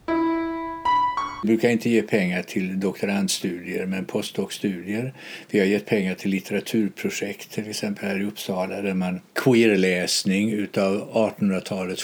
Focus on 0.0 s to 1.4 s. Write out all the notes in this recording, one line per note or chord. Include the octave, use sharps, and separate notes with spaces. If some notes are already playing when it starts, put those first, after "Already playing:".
E4
B5
C#6